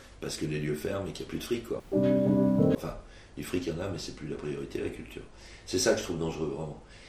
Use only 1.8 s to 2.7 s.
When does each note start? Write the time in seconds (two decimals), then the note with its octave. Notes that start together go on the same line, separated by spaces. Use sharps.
1.92 C3 G3 D4 G4
2.24 C3 G3 D4 G4
2.58 D#3 A3 C4